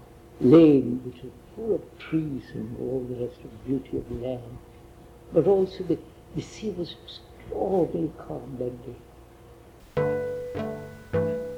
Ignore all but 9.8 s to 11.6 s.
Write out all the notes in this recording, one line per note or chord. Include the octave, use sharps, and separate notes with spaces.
G2 D3 A3 B4
G2 D3 A3
G2 E3 A3 B4